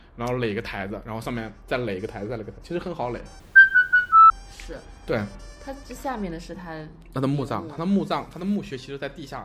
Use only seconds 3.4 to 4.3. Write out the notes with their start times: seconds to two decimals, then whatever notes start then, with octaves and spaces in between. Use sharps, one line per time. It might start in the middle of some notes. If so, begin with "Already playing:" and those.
3.55 G6
3.74 F#6
3.93 F#6
4.12 E6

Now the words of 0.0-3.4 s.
然后垒一个台子，然后上面再垒一个台子，再垒个台，其实很好垒。